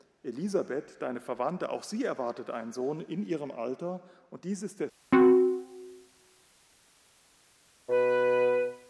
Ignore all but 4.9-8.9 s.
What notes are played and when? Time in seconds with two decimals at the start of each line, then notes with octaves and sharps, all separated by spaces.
5.13 C4 F#4
7.89 B2 B4